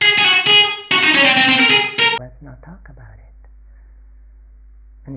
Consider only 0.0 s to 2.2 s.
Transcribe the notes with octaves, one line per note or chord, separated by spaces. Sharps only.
G#4
G#4
F#4
G#4
F#4
D#4
C#4
C4
C4
C4
A#4
G#4
A#4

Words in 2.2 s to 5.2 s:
let's not talk about it. And